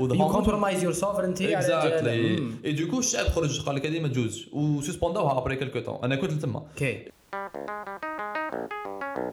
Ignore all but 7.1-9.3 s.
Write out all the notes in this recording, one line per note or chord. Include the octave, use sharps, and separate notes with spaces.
G3
C#2
G#3
G3
D#4
G#3
D#4
A#1
G#4
G2
C#4
B1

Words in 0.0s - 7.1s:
compromise your sovereignty على اكزاكتلي. اي دوكو الشعب خرج قال لك هذه ما تجوز وسسبوندوها après quelque temps أنا كنت تما okay.